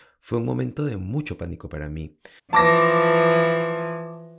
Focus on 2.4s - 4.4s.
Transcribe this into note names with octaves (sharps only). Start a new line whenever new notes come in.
E3 F3 A5 D6 A#6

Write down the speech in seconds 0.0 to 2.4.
Fue un momento de mucho pánico para mí,